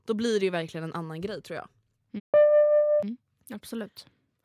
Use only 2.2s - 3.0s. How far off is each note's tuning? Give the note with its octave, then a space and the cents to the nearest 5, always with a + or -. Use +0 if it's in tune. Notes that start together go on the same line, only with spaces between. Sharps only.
D5 +25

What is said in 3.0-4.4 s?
Absolut.